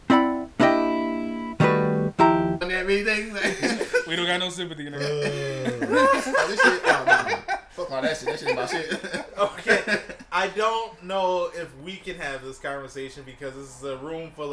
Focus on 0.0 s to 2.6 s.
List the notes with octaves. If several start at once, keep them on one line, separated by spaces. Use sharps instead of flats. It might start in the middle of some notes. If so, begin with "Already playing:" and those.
C4 E4 D5 F#5 B5
A#3 D4 E4 G4 D#5 G5
D#3 G3 A3 B3 F#4 B4
D#2 F3 E4 G4 A#5